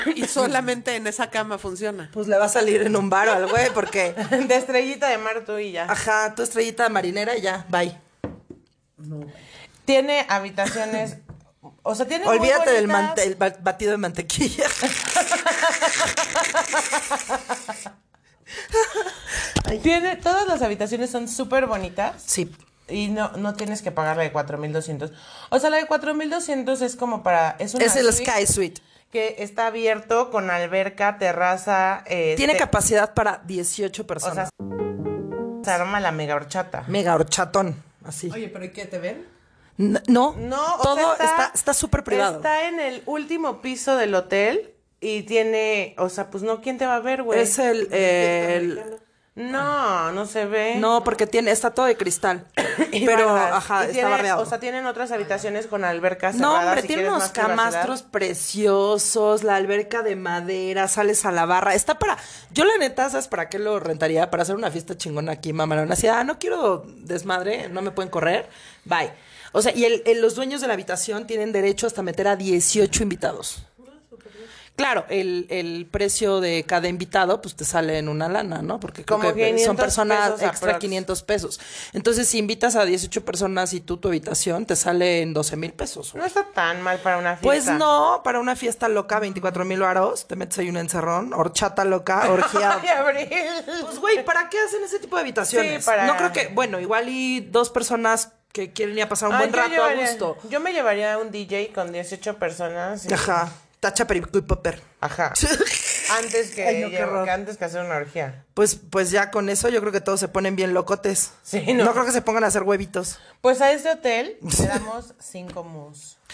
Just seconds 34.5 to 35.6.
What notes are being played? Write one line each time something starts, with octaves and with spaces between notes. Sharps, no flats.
G2
A#4
G2 G#4
D#3
G#4
G3
A#4
A#3